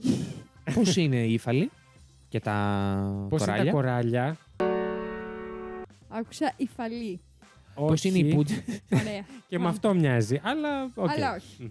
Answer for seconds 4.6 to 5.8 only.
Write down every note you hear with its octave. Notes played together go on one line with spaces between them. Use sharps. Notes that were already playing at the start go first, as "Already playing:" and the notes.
Already playing: F#3 A3 F#4 D5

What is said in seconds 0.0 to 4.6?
Πώς είναι οι ύφαλοι και τα Πώς είναι τα κοράλια; κοράλια;